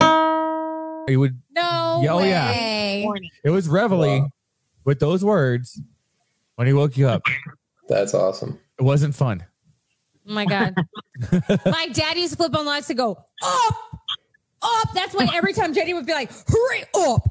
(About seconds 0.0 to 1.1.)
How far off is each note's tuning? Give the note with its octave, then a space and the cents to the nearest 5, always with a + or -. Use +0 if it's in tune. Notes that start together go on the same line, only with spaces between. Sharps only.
D#4 +40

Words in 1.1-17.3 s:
He would. No Yeah, oh, way. yeah. It was reveille Wow. With those words when he woke you up. that's awesome It wasn't fun. Oh my God. my dad used to flip on lights to go up, up. That's why every time Jenny would be like, hurry up.